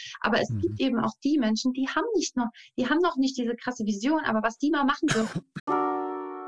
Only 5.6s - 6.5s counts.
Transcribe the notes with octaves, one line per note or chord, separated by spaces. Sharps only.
D4 F#4 A4 A#4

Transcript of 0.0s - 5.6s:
Aber es mhm. gibt eben auch die Menschen, die haben nicht noch, die haben noch nicht diese krasse Vision. Aber was die mal machen dürfen,